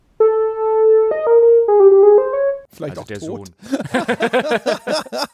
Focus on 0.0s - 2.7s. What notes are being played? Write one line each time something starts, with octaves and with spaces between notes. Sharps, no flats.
A4
D#5
A#4
A#4
G#4
G4
G4
G#4
C5
C#5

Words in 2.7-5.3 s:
Vielleicht also auch der tot. Sohn.